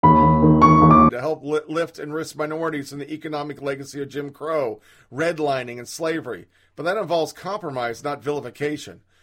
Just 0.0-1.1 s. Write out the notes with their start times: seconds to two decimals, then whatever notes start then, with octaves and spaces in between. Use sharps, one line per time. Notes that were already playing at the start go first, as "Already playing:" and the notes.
0.03 D#2 B5
0.23 D#2
0.42 D#3
0.62 D#3 C#6
0.82 D#2
0.91 D6